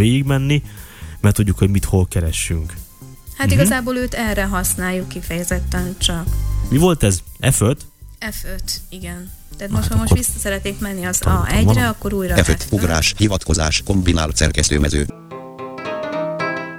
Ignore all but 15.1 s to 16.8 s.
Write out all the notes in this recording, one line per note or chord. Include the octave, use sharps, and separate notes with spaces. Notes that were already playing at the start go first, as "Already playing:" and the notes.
Already playing: E3 A3
C3
C3
E4
A3 D#4
D4
E3 D#4
C3 E4
E4